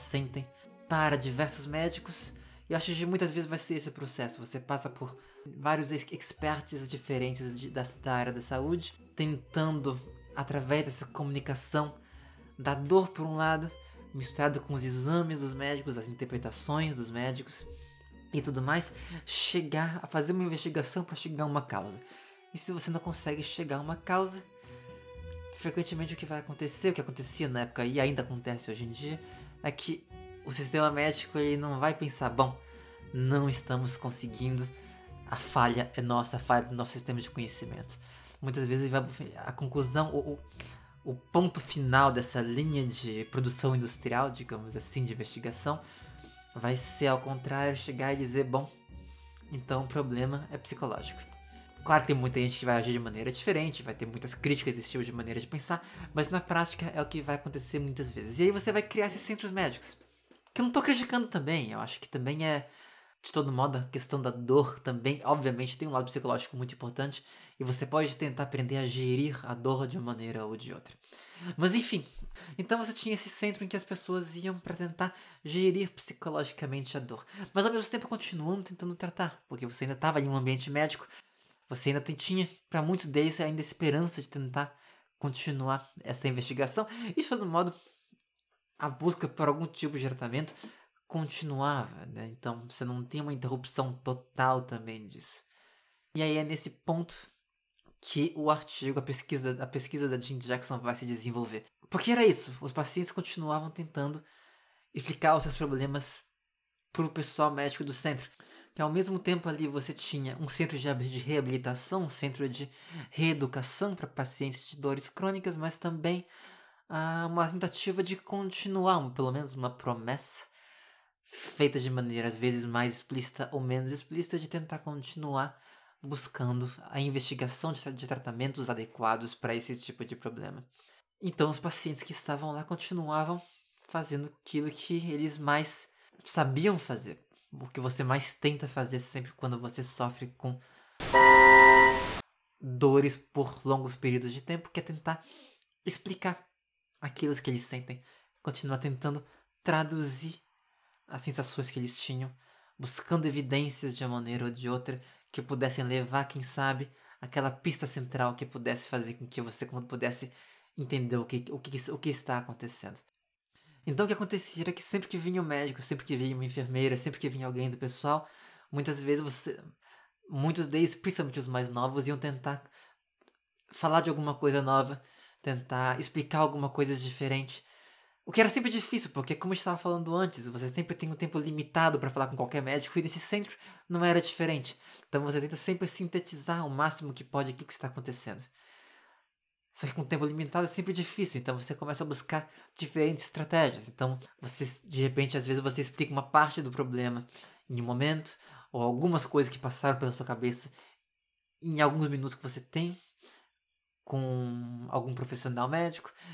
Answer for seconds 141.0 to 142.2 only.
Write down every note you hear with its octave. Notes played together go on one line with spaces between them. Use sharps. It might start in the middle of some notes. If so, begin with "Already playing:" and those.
C3 A#5 B5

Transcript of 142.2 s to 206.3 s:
dores por longos períodos de tempo, que é tentar explicar aquilo que eles sentem, continuar tentando traduzir as sensações que eles tinham, buscando evidências de uma maneira ou de outra que pudessem levar, quem sabe, aquela pista central que pudesse fazer com que você pudesse entender o que, o que, o que está acontecendo. Então o que acontecia era que sempre que vinha o um médico, sempre que vinha uma enfermeira, sempre que vinha alguém do pessoal, muitas vezes você. Muitos deles, principalmente os mais novos, iam tentar falar de alguma coisa nova, tentar explicar alguma coisa diferente. O que era sempre difícil, porque como eu estava falando antes, você sempre tem um tempo limitado para falar com qualquer médico e nesse centro não era diferente. Então você tenta sempre sintetizar o máximo que pode o que está acontecendo. Só que com tempo limitado é sempre difícil, então você começa a buscar diferentes estratégias. Então, você de repente, às vezes você explica uma parte do problema em um momento, ou algumas coisas que passaram pela sua cabeça em alguns minutos que você tem com algum profissional médico.